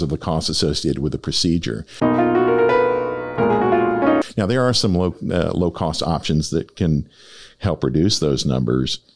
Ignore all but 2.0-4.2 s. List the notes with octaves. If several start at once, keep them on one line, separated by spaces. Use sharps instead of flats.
B1 B2 A#3 D#4
F4
F#4
A#4
A#4
B4
B1 A#2 G#3 A#4
G#4
F#4
F4
C#4
D#4